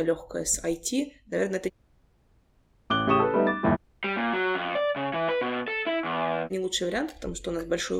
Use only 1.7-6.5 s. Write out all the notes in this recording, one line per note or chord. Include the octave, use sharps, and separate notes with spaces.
A1 D6 F#6 G7
A1 C#3 G4 C#6 D#6 E7
A4 B4
G3 A3 B3 D#4
D6 A6
G1 D#2 E3 G3 A3 G4
G3
A#2
F#3
F2
D5
C#3
E3
B4
B2
A4
E4
E2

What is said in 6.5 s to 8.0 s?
не лучший вариант, потому что у нас большой